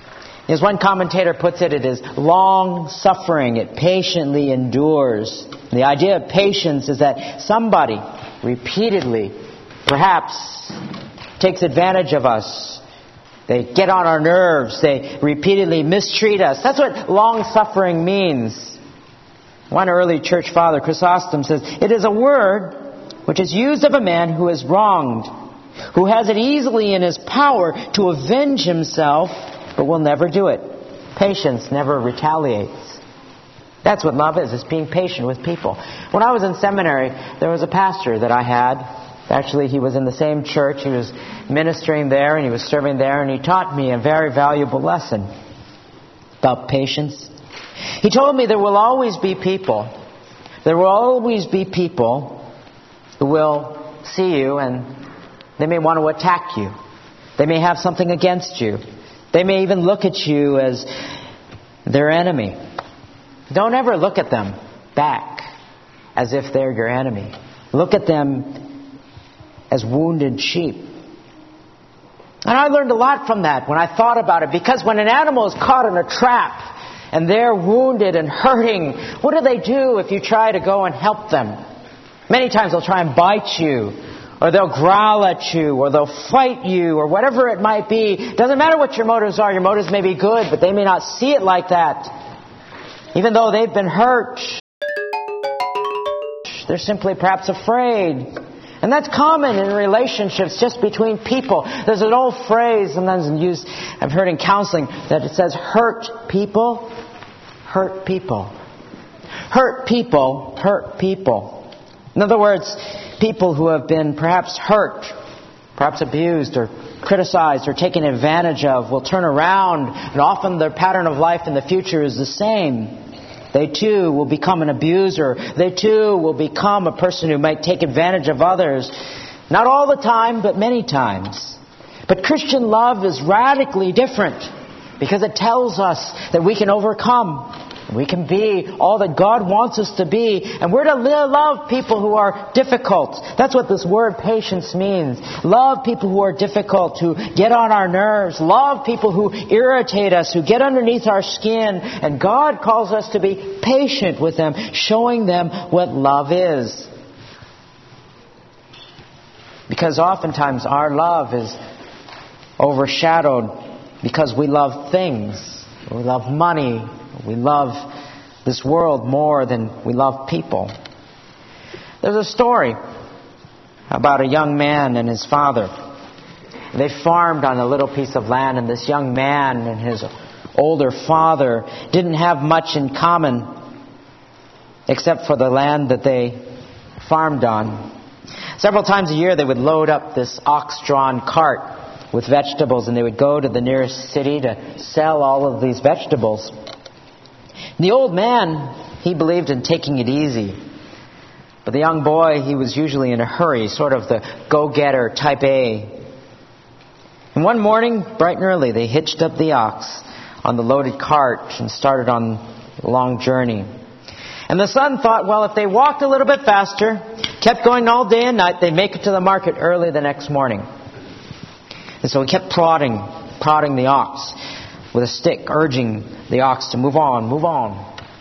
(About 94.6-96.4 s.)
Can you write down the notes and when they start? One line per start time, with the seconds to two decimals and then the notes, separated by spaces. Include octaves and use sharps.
94.82 D5 G#6
94.88 A6
94.96 G#4 G#6
95.13 F#5 A5
95.28 G#4
95.43 C#5 G#5
95.60 F#5 B5
95.75 G#4 B5
95.85 C#6
95.91 G#4 B5
96.06 D5 C#6
96.22 A4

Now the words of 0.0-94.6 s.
As one commentator puts it, it is long suffering. It patiently endures. The idea of patience is that somebody repeatedly perhaps takes advantage of us. They get on our nerves. They repeatedly mistreat us. That's what long suffering means. One early church father, Chrysostom, says, It is a word which is used of a man who is wronged, who has it easily in his power to avenge himself, but will never do it. Patience never retaliates. That's what love is, it's being patient with people. When I was in seminary, there was a pastor that I had Actually, he was in the same church. He was ministering there and he was serving there, and he taught me a very valuable lesson about patience. He told me there will always be people, there will always be people who will see you and they may want to attack you. They may have something against you. They may even look at you as their enemy. Don't ever look at them back as if they're your enemy. Look at them as wounded sheep. And I learned a lot from that when I thought about it because when an animal is caught in a trap and they're wounded and hurting, what do they do if you try to go and help them? Many times they'll try and bite you or they'll growl at you or they'll fight you or whatever it might be. Doesn't matter what your motives are. Your motives may be good, but they may not see it like that. Even though they've been hurt,